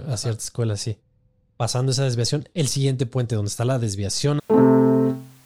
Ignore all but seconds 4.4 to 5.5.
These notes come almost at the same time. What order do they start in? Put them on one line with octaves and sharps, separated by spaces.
A3 C4 C3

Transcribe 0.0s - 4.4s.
a ajá. cierta escuela, sí. Pasando esa desviación, el siguiente puente donde está la desviación